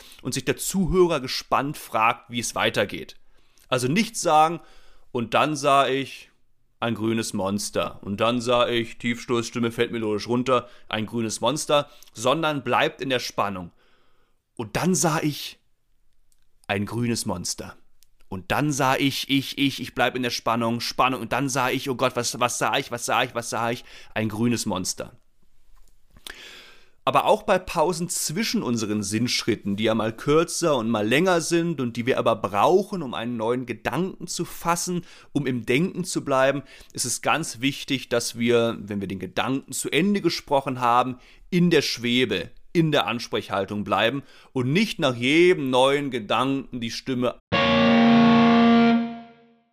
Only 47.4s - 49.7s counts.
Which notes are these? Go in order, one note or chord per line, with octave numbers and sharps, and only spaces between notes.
A#3 C#5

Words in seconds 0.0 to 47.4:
und sich der Zuhörer gespannt fragt, wie es weitergeht. Also nicht sagen, und dann sah ich ein grünes Monster. Und dann sah ich, Tiefstoßstimme fällt melodisch runter, ein grünes Monster, sondern bleibt in der Spannung. Und dann sah ich ein grünes Monster. Und dann sah ich, ich, ich, ich bleib in der Spannung, Spannung. Und dann sah ich, oh Gott, was, was sah ich, was sah ich, was sah ich? Ein grünes Monster aber auch bei Pausen zwischen unseren Sinnschritten, die ja mal kürzer und mal länger sind und die wir aber brauchen, um einen neuen Gedanken zu fassen, um im Denken zu bleiben, ist es ganz wichtig, dass wir, wenn wir den Gedanken zu Ende gesprochen haben, in der Schwebe, in der Ansprechhaltung bleiben und nicht nach jedem neuen Gedanken die Stimme